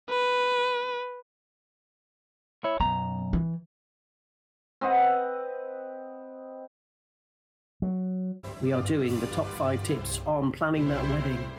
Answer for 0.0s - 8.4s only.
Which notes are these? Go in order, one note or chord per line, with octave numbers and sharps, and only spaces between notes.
B4
E4 C#5
B1 F#2 B3 A#5
E3
C4 B4 D#5 F#5
F#3